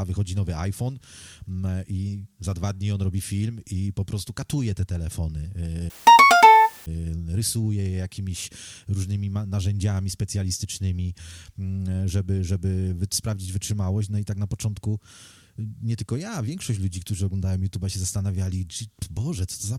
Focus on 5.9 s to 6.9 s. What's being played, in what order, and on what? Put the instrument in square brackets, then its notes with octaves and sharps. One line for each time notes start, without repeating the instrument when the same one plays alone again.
[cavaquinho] A#5
C#6
F5
A4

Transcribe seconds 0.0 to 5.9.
Wychodzi nowy iPhone mm, i za dwa dni on robi film i po prostu katuje te telefony,